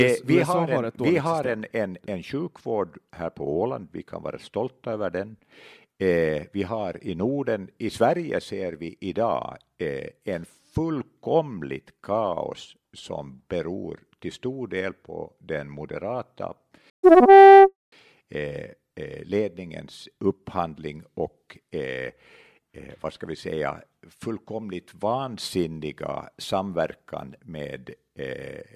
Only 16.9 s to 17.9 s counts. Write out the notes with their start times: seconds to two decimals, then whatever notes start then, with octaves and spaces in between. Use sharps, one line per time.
17.04 F#4
17.10 E4
17.15 F#4
17.21 B3
17.27 G4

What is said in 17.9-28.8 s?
eh, eh, ledningens upphandling och eh, Eh, vad ska vi säga, fullkomligt vansinniga samverkan med eh,